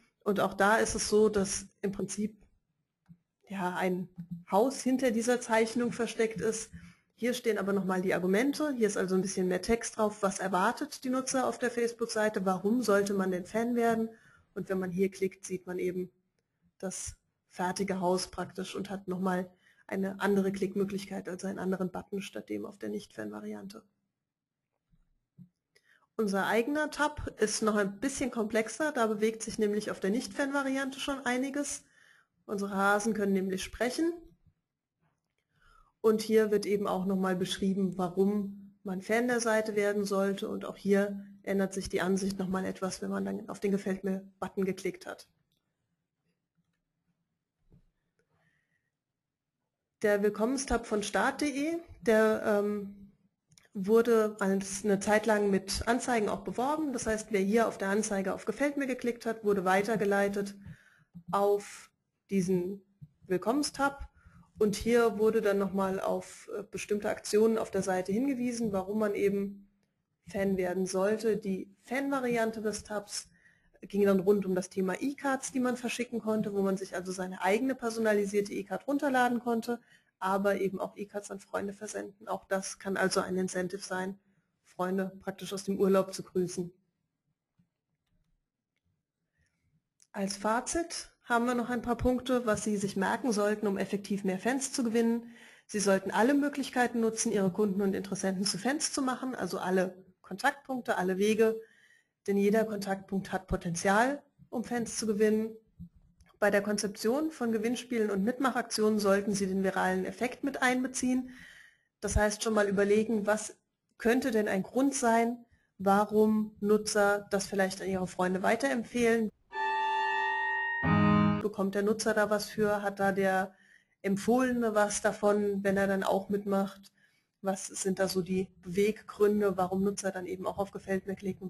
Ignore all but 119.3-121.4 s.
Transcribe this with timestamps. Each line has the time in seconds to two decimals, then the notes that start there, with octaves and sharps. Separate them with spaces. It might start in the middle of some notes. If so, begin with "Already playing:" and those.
119.53 G4 A5 A#5
120.83 E2 G#2 G#3 G#4